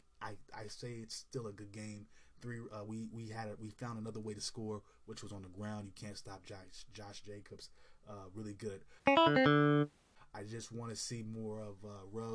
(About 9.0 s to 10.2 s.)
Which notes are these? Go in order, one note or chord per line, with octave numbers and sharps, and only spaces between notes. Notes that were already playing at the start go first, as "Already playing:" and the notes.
C#4
E4
D3
C4
D3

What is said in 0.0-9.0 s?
I, I say it's still a good game. Three uh, we we had a, we found another way to score, which was on the ground. You can't stop Josh Josh Jacobs. Uh, really good.